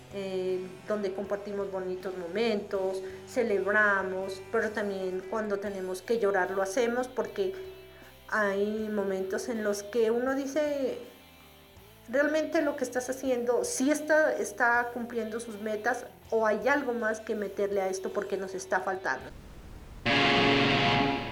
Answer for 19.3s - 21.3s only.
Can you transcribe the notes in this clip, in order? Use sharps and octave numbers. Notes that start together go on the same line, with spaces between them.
A#2 C#3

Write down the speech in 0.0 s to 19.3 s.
eh, donde compartimos bonitos momentos, celebramos, pero también cuando tenemos que llorar lo hacemos porque hay momentos en los que uno dice, realmente lo que estás haciendo sí está, está cumpliendo sus metas o hay algo más que meterle a esto porque nos está faltando.